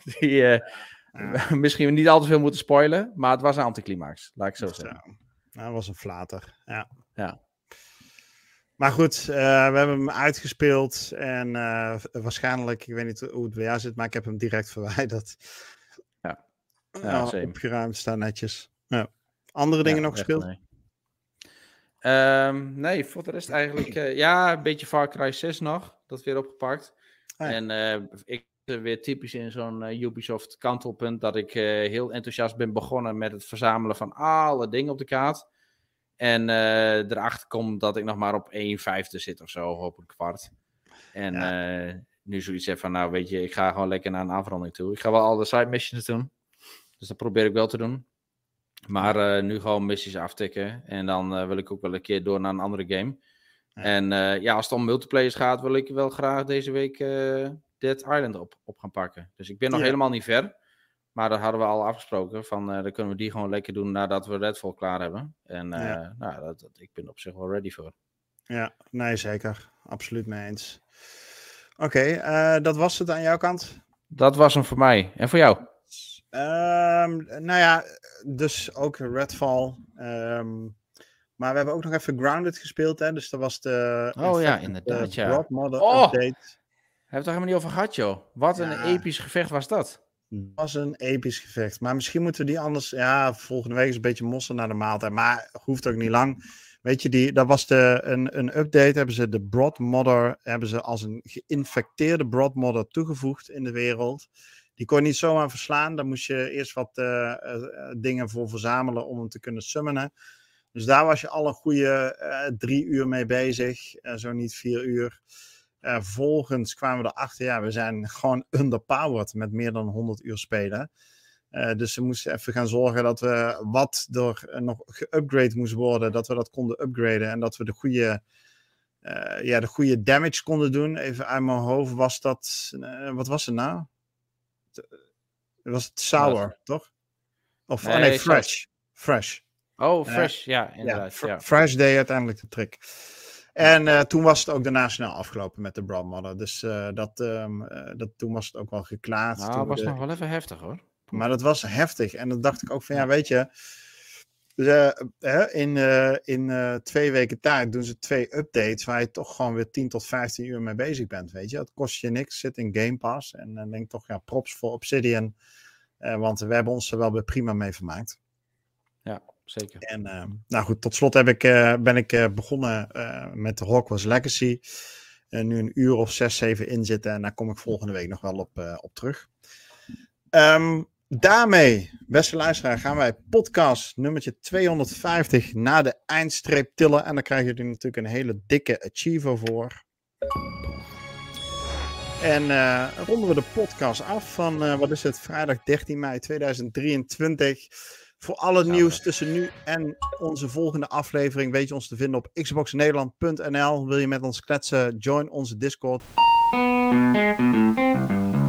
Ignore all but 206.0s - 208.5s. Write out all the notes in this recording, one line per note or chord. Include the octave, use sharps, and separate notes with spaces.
A#5
B3
B2
G#3
B2
A2
C4
C2
G2
C#2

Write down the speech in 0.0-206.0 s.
Die, uh, misschien niet al te veel moeten spoilen, maar het was een anticlimax, laat ik zo zeggen. Ja, nou, dat was een flater, ja. ja. Maar goed, uh, we hebben hem uitgespeeld en uh, waarschijnlijk, ik weet niet hoe het bij jou zit, maar ik heb hem direct verwijderd. Ja, ja opgeruimd, staan netjes. Ja. Andere dingen nog gespeeld? Nee. Um, nee, voor de rest eigenlijk, uh, ja, een beetje Far Cry 6 nog, dat weer opgepakt. Ah, en ik weer typisch in zo'n Ubisoft kantelpunt dat ik heel enthousiast ben begonnen met het verzamelen van alle dingen op de kaart. En erachter komt dat ik nog maar op 1 vijfde zit of zo, op een kwart. En nu zoiets heb van, nou weet je, ik ga gewoon lekker naar een aanverandering toe. Ik ga wel al de side missions doen. Dus dat probeer ik wel te doen. Maar uh, nu gewoon missies aftikken. En dan wil ik ook wel een keer door naar een andere game. Ja. En ja, als het om multiplayer gaat, wil ik wel graag deze week Dead Island op, op gaan pakken. Dus ik ben nog helemaal niet ver. Maar dat hadden we al afgesproken. Van, uh, dan kunnen we die gewoon lekker doen nadat we Redfall klaar hebben. En uh, ja. nou, dat, dat, ik ben op zich wel ready voor. Ja, nee, zeker. Absoluut mee eens. Oké, okay, uh, dat was het aan jouw kant? Dat was hem voor mij. En voor jou? Um, nou ja, dus ook Redfall. Um, maar we hebben ook nog even Grounded gespeeld, hè? Dus dat was de. Oh ja, inderdaad. De ja. Oh, update. Hebben we het er helemaal niet over gehad, joh? Wat een ja. episch gevecht was dat? was een episch gevecht. Maar misschien moeten we die anders. Ja, volgende week is een beetje mossen naar de maaltijd. Maar hoeft ook niet lang. Weet je, die, dat was de, een, een update. Hebben ze de Broadmother. Hebben ze als een geïnfecteerde Broadmother toegevoegd in de wereld. Die kon je niet zomaar verslaan. Daar moest je eerst wat uh, uh, dingen voor verzamelen om hem te kunnen summonen. Dus daar was je al een goede uh, drie uur mee bezig. zo niet vier uur. Uh, vervolgens kwamen we erachter, ja, we zijn gewoon underpowered met meer dan 100 uur spelen. Uh, dus we moesten even gaan zorgen dat we wat er uh, nog geupgrade moest worden, dat we dat konden upgraden en dat we de goede, ja, de goede damage konden doen. Even uit mijn hoofd was dat, wat was het nou? Was het sour, toch? Of nee, oh nee fresh. Fresh. Oh, fresh, ja, inderdaad. Ja, ja. Fresh deed uiteindelijk de trick. En uh, toen was het ook daarna snel afgelopen met de Broadmother. Dus uh, dat, um, uh, dat, toen was het ook wel geklaard. Nou, dat was de... nog wel even heftig hoor. Maar dat was heftig. En dan dacht ik ook van ja, weet je. in in twee weken tijd doen ze twee updates waar je toch gewoon weer 10 tot 15 uur mee bezig bent. Weet je, dat kost je niks. Zit in Game Pass. En dan denk ik toch, ja, props voor Obsidian. want we hebben ons er wel weer prima mee vermaakt. Ja zeker. En uh, nou goed, tot slot heb ik, uh, ben ik uh, begonnen met Hogwarts Legacy. nu een uur of zes, zeven in zitten. En daar kom ik volgende week nog wel op, op terug. Um, daarmee, beste luisteraar, gaan wij podcast nummertje 250 naar de eindstreep tillen. En dan krijgen jullie natuurlijk een hele dikke achiever voor. En ronden we de podcast af van, wat is het, vrijdag 13 mei 2023. Voor alle nieuws tussen nu en onze volgende aflevering weet je ons te vinden op xboxnederland.nl. Wil je met ons kletsen? Join onze Discord.